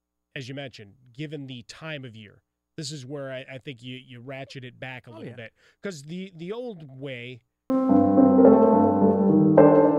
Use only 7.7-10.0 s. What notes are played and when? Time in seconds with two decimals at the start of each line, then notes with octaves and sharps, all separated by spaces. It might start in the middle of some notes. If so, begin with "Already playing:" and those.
Already playing: C4
7.89 G2
8.17 C4
8.38 A#4
8.45 A3 A4 C5
8.73 G2
9.01 G3 A4
9.29 D#3
9.57 D4 A4 C5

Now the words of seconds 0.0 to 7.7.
as you mentioned, given the time of year. This is where I, I think you you ratchet it back a oh, little yeah. bit because the the old way